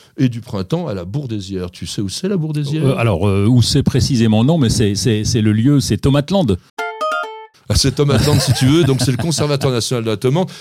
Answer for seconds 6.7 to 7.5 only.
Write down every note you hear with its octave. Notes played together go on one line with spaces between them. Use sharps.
A4 F5
D#5
F5
A4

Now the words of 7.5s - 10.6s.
Ah, C'est Tomate Land, si tu veux. Donc, c'est le Conservatoire national de la tomate.